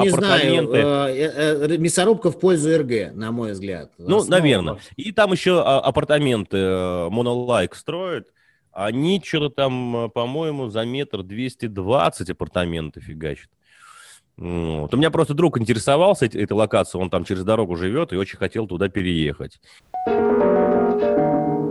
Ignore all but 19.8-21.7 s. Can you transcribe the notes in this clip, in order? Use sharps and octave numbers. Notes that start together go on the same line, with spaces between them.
F#5
A#3
G#4
A#3
B3 G#4
F#3 D5
F#5
B3
A#3 G#4
G#4
A#3 D5
D#3 F#5
D#3 G#4
D3
G#4